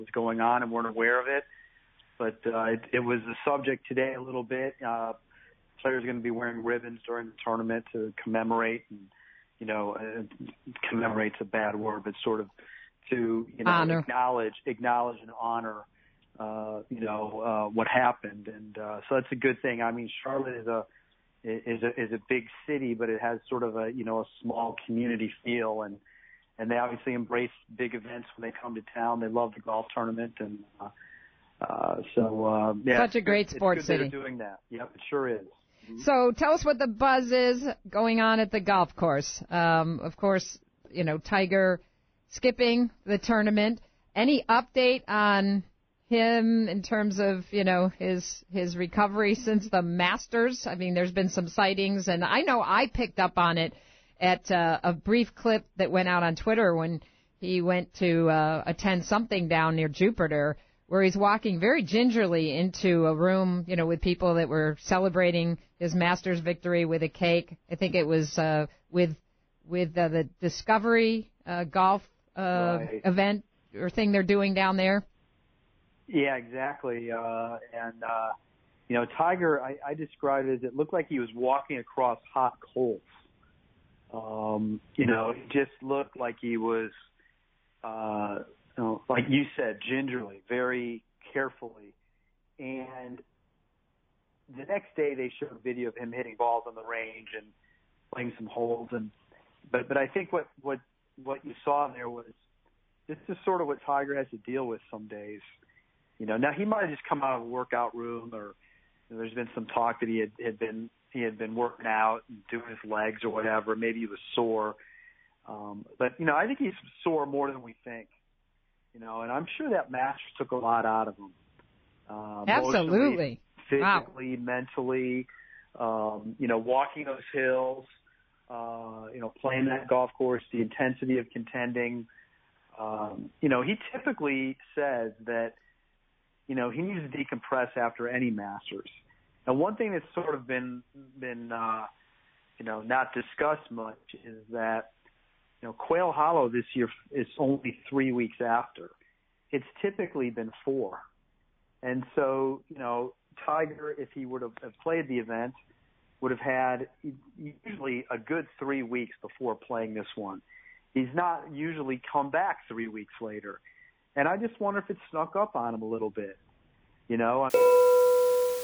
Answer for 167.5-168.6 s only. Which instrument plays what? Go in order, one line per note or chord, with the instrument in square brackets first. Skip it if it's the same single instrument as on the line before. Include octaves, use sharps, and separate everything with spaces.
[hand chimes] B4